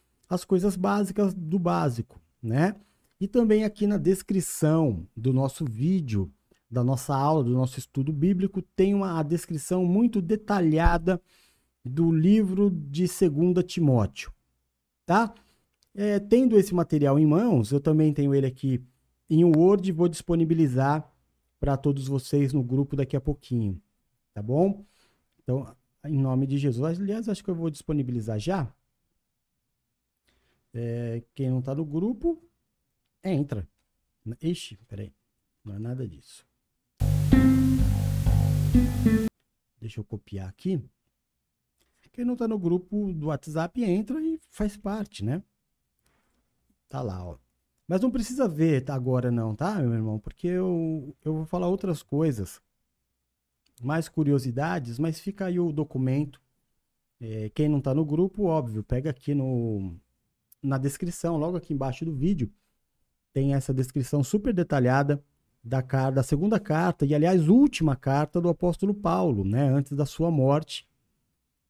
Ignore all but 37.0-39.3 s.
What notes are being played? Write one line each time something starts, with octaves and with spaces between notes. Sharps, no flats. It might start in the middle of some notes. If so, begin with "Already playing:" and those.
Already playing: G1
G1 C4
G1
G1
G1 B3
A3